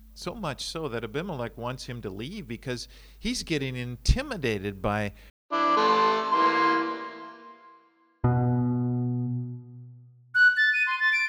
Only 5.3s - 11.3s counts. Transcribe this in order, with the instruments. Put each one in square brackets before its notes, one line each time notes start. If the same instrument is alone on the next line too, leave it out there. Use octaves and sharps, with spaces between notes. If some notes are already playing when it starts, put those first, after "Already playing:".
[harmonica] D4 E4
A3 A5 C6
E3 A#3 C6
[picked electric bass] B2
[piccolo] F#6
A6
D#7
C6
A6
D7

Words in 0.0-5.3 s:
So much so that Abimelech wants him to leave because he's getting intimidated by